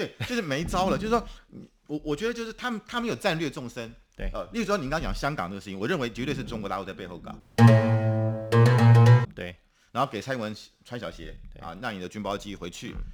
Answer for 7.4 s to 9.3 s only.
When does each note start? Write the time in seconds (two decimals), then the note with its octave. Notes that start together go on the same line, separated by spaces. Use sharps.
7.58 A#2
7.67 A2
8.52 A#2
8.66 B2
8.78 A#2
8.95 A#2
9.06 B2